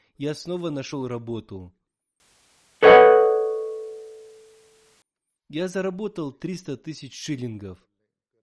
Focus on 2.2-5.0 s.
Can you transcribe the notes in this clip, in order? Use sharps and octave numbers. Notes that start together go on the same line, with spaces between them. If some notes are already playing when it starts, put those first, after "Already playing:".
A4 B4 C#5 D#5 F#5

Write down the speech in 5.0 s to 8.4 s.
Я заработал 300 тысяч шиллингов.